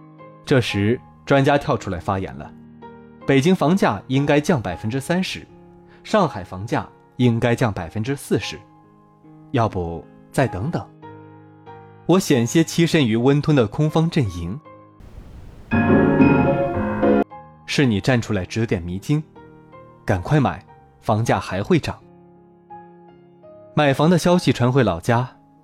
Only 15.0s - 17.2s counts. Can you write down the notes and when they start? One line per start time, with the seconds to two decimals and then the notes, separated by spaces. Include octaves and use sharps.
15.71 G1 D#2 A#2 G#6 D#7
15.88 D#3 F#3 G3 A3 C4 C#4
16.18 F1 F#2 C#3 E3 A3 D#7
16.43 F4 C#5
16.74 G#1
17.02 G#3 C#4 F4 B4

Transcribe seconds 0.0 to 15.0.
这时，专家跳出来发言了：北京房价应该降百分之三十，上海房价应该降百分之四十，要不再等等。我险些栖身于温吞的空方阵营。